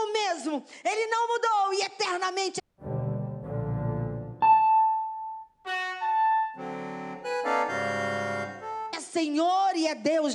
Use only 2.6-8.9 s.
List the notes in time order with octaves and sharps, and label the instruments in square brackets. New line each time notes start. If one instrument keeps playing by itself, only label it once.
[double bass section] D#2 B2 D3 G3
B1 A#2 D3 F3
[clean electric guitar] A5
[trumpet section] F#4
A5
[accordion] D3 F#3 C4
B4 G#5 F#6
B3 C#4 D#4 A4 D5 F5
G#2 C#3 G3 F#4 F5 G6
A4